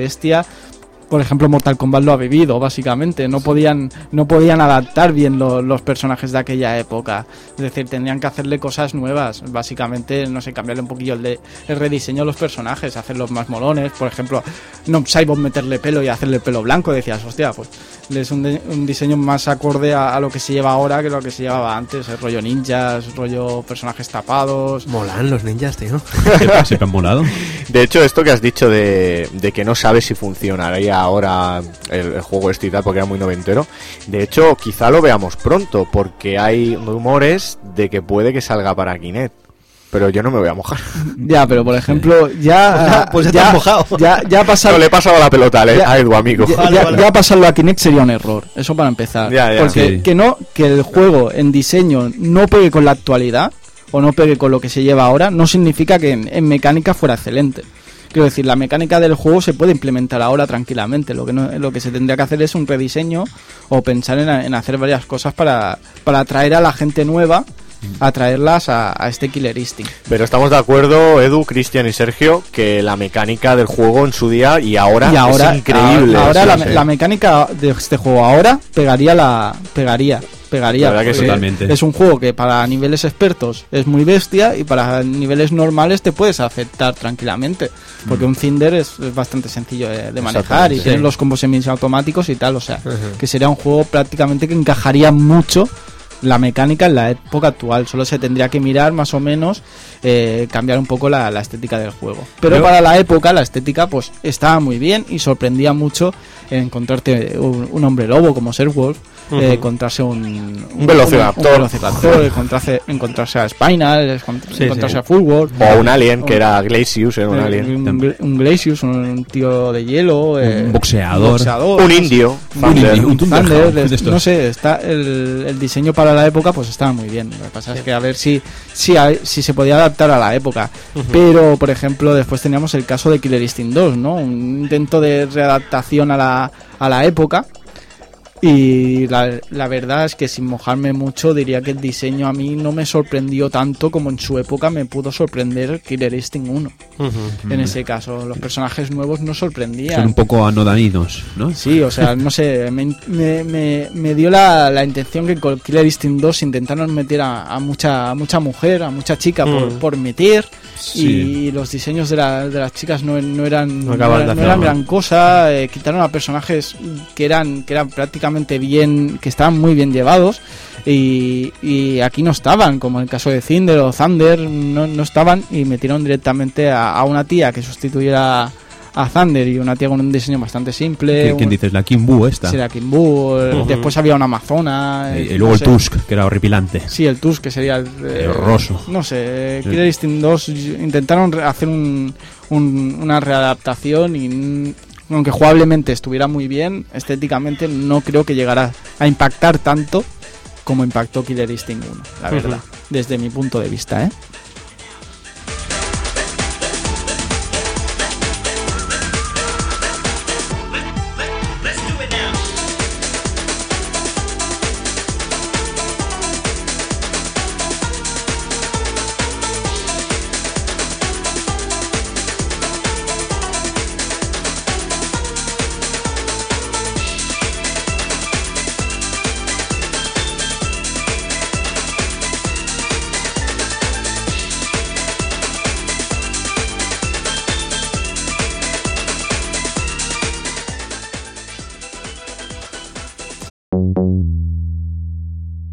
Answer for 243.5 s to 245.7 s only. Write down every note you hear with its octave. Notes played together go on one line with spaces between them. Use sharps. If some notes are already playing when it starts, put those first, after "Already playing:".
F#2
F#2
E2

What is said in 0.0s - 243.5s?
bestia por ejemplo, Mortal Kombat lo ha vivido, básicamente. No podían, no podían adaptar bien lo- los personajes de aquella época. Es decir, tendrían que hacerle cosas nuevas. Básicamente, no sé, cambiarle un poquillo el, de, el rediseño a los personajes, hacerlos más molones. Por ejemplo, no Cyborg meterle pelo y hacerle pelo blanco. Decías, hostia, pues es un, de- un diseño más acorde a, a lo que se lleva ahora que lo que se llevaba antes. El rollo ninjas, rollo personajes tapados. Molan los ninjas, tío. Siempre, siempre han molado. De hecho, esto que has dicho de, de que no sabes si funcionaría ahora el, el juego este y tal, porque era muy noventero, de hecho, quizá lo veamos pronto, porque hay rumores de que puede que salga para Kinect. Pero yo no me voy a mojar. Ya, pero por ejemplo, ya. Pues ya- pues ya te has mojado. Ya, ya ha pasado. No, le he pasado la pelota a Ya- a Edu, amigo. Ya, Vale, ya- vale. ya pasarlo a Kinect sería un error, eso para empezar. Ya, ya. Porque Sí. que no, que el juego en diseño no pegue con la actualidad o no pegue con lo que se lleva ahora, no significa que en, en mecánica fuera excelente. Quiero decir, la mecánica del juego se puede implementar ahora tranquilamente. Lo que no, lo que se tendría que hacer es un rediseño o pensar en, en hacer varias cosas para, para atraer a la gente nueva, atraerlas a, a este Killer Instinct. Pero estamos de acuerdo, Edu, Cristian y Sergio, que la mecánica del juego en su día y ahora, y ahora, es increíble. ahora Sí, la, sí. la mecánica de este juego ahora pegaría la pegaría pegaría La verdad que sí. porque Totalmente. es un juego que para niveles expertos es muy bestia y para niveles normales te puedes aceptar tranquilamente porque un Cinder es, es bastante sencillo de, de manejar y Exactamente, tiene sí. los combos semiautomáticos y tal o sea que sería un juego prácticamente que encajaría mucho la mecánica en la época actual. Solo se tendría que mirar más o menos, eh, cambiar un poco la, la estética del juego. Pero Yo- para la época, la estética pues estaba muy bien y sorprendía mucho encontrarte un, un hombre lobo como ser Wolf, eh, encontrarse un, un, velociraptor. un velociraptor, encontrarse, encontrarse a Spinal, encont- Sí, encontrarse sí. a Fulgor. O un alien, que era Glacius, era un eh, alien. un, Gla- un Glacius, un tío de hielo, eh, Un boxeador. Un indio. Un Thunder. indio, un Thunder, no sé, está el, el diseño para la época pues estaba muy bien. Lo que pasa es que a ver si, si, hay- si se podía adaptar a la época. Pero, por ejemplo, después teníamos el caso de Killer Instinct 2, ¿no? Un intento de readaptación a la, a la época. Y la, la verdad es que sin mojarme mucho diría que el diseño a mí no me sorprendió tanto como en su época me pudo sorprender Killer Instinct 1. En ese caso, los personajes nuevos no sorprendían. Son un poco anodanidos, ¿no? Sí, o sea, no sé, me, me, me- me dio la, la intención que con Killer Instinct 2 intentaron meter a, a mucha a mucha mujer, a mucha chica por, Mm. por meter Sí. y los diseños de, la- de las chicas no, no eran, No eran, no gran cosa, eh, quitaron a personajes que eran, que eran prácticamente bien, que estaban muy bien llevados y, y aquí no estaban, como en el caso de Cinder o Thunder, no, no estaban y metieron directamente a, a una tía que sustituyera a Thunder y una tía con un diseño bastante simple. ¿Quién, un- dices? La Kimbu esta. Sí, la Kimbu, eh, después había una Amazona. y, eh, y luego no el sé. Tusk, que era horripilante. Sí, el Tusk, que sería el... eh, El horroroso. No sé, eh, Sí. Killer Instinct 2 intentaron hacer un- un- una readaptación y mm, aunque jugablemente estuviera muy bien, estéticamente no creo que llegara a impactar tanto como impactó Killer Instinct 1, la verdad, desde mi punto de vista, ¿eh?